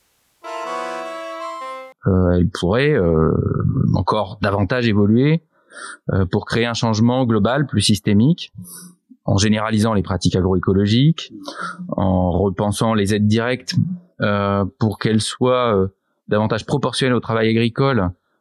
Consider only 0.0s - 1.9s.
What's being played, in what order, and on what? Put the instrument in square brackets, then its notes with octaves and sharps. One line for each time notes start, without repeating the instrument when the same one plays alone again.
[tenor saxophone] E4 [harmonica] F4 A4 A#4
[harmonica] F3 B3 C#5
C#5
C6
[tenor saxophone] C4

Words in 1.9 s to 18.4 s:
Euh, elle pourrait euh, encore davantage évoluer pour créer un changement global, plus systémique, en généralisant les pratiques agroécologiques, en repensant les aides directes pour qu'elles soient davantage proportionnelles au travail agricole